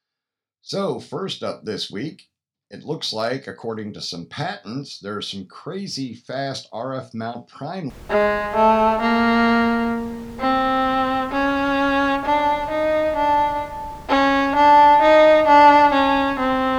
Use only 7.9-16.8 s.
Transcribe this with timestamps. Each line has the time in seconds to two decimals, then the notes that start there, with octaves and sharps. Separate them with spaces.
8.10 G#3
8.56 A3
9.02 A#3
10.40 C4
11.32 C#4
12.25 D4
12.71 D#4
13.17 D4
14.09 C#4
14.56 D4
15.02 D#4
15.48 D4
15.93 C#4
16.39 C4